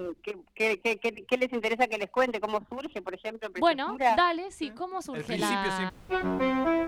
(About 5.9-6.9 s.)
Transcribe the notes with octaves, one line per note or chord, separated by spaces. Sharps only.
F#4
F#2
C4
E4